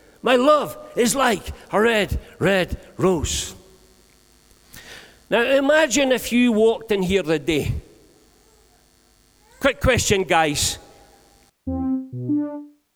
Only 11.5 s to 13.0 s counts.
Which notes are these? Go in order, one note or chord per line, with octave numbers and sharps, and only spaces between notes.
E2 C4
B2
D4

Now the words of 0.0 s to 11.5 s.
My love is like a red, red rose. Now imagine if you walked in here today. Quick question, guys.